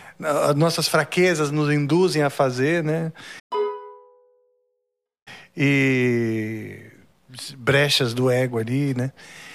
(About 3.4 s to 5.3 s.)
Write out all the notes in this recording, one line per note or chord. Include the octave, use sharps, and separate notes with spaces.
G#4 B4 B5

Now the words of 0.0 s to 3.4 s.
As nossas fraquezas nos induzem a fazer, né?